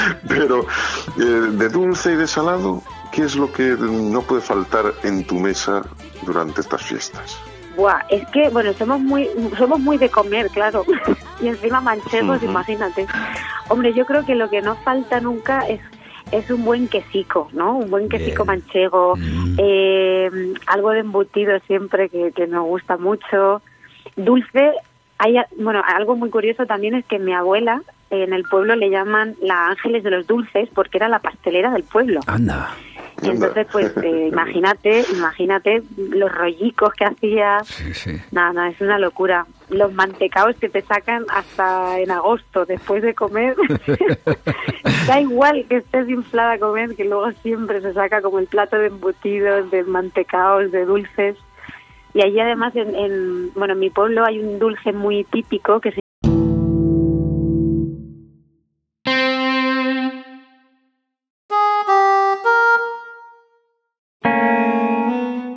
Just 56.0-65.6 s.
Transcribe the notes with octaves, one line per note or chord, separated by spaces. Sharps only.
D2 A2 E3
C4
G#4
G4
A#4
A3 A#3 C#4
B3